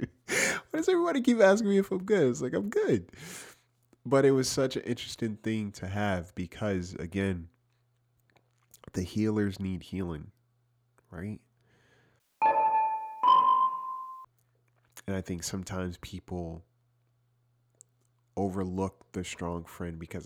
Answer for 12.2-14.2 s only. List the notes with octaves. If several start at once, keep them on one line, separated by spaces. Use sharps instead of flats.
D#5 A5
B5 C6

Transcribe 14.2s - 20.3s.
and i think sometimes people overlook the strong friend because